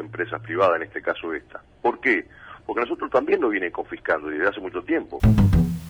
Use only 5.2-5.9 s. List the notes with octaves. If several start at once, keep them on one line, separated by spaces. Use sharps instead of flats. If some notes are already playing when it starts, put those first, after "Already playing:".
A2
G2
E2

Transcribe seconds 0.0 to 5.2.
empresas privadas, en este caso esta. ¿Por qué? Porque nosotros también nos vienen confiscando desde hace mucho tiempo.